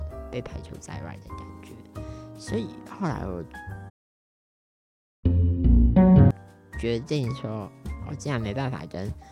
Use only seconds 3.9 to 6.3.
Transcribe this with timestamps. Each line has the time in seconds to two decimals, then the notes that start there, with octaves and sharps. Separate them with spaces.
5.25 F2
5.64 A#1
5.96 F#3
6.16 E2 G#2 C#3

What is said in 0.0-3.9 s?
被排除在外的感觉，所以后来我